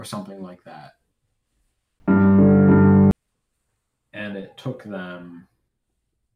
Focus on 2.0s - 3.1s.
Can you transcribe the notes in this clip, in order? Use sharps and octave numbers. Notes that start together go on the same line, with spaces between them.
G2
D3
G2